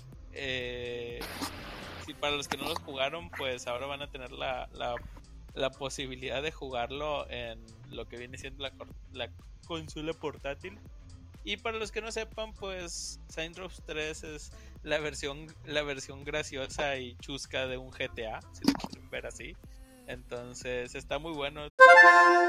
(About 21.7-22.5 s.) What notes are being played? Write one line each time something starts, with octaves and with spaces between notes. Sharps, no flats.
C5
F5
A5
F4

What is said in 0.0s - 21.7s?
Eh, si para los que no los jugaron, pues ahora van a tener la, la, la posibilidad de jugarlo en lo que viene siendo la consola portátil. Y para los que no sepan, pues Saints Row 3 es la versión, la versión graciosa y chusca de un GTA, si lo quieren ver así. Entonces está muy bueno.